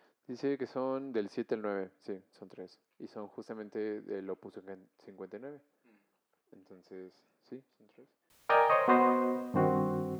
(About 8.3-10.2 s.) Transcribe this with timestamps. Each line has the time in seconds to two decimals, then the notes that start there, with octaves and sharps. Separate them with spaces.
8.49 A#4 D5 D#5 G5 G#5 A#5
8.70 C5 C#5 D#5
8.88 B3 F#4 B4 C5 D#5
9.54 G2 D#3 C4 F#4